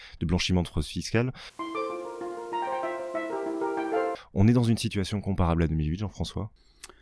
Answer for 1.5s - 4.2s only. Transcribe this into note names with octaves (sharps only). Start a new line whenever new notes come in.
E4 C6
A4 C5 D6
F4
A#4
F4
A#4
F4 A#5
G5
C5
G5
F4 E5
C5
E4 E5
G4 A#4
E4
G4 A#4
E4 G5
A4 C5 F5